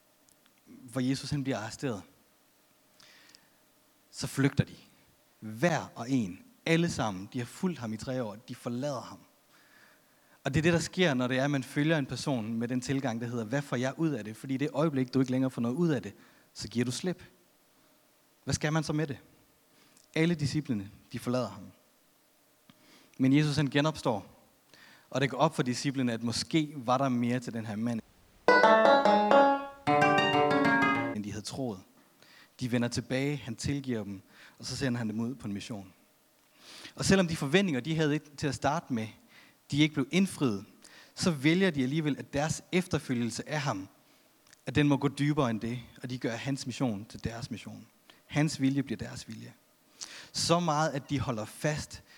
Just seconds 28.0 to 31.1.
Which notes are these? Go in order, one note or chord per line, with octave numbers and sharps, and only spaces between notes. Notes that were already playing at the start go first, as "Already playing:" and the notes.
B4
A3
C#4
G#3
C#4
D3
G4
A#5
D3
C#4
A#3
G#4
A#2